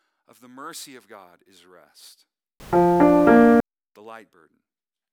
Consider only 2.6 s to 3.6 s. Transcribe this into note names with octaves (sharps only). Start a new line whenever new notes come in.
F3
D4
A#3